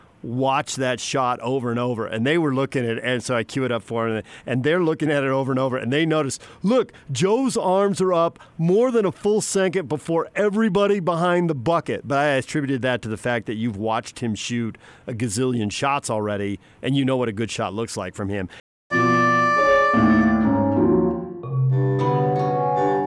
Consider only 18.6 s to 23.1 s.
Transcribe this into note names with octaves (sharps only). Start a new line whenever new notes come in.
B2 F3 D5
G#4 C#5
D#2 A2
G#2 C#4
D#2 F3 F#3
C3
G2
D3 F#3 B3 B4 B5
C#4 F#4
G2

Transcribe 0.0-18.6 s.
watch that shot over and over. And they were looking at it, and so I cue it up for them, and they're looking at it over and over, and they notice, look, Joe's arms are up more than a full second before everybody behind the bucket. But I attributed that to the fact that you've watched him shoot a gazillion shots already, and you know what a good shot looks like from him.